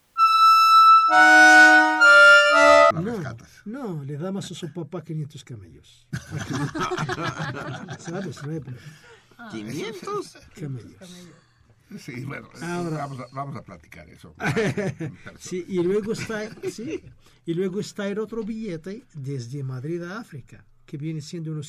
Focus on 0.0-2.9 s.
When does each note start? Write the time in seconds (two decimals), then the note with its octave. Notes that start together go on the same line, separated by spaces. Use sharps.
0.19 E6
1.11 D#4 F#5
2.01 D5 F6
2.52 D4 E5 D#6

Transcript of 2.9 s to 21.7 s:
la no, rescatas. No, le damos a su papá 500 camellos. ¿Sabes? No hay problema. ¿500? Camellos. Sí, bueno, Ahora- vamos, a, vamos a platicar eso. sí, y luego está, sí, y luego está el otro billete desde Madrid a África, que viene siendo unos